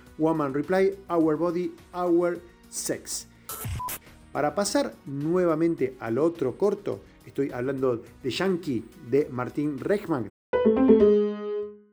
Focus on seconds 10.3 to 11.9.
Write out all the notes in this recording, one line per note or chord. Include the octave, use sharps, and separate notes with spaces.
B4
A3
C4
A3
G#3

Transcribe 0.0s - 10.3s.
Woman Reply, Our Body, Our Sex. Para pasar nuevamente al otro corto, estoy hablando de Yankee de Martín Reichmann.